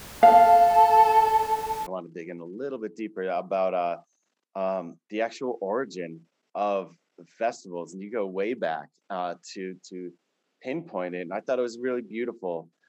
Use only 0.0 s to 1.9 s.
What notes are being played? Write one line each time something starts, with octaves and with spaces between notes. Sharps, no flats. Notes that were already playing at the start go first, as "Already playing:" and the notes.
A4 F5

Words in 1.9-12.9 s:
want to dig in a little bit deeper about uh, um, the actual origin of festivals, and you go way back uh, to to pinpoint it. And I thought it was really beautiful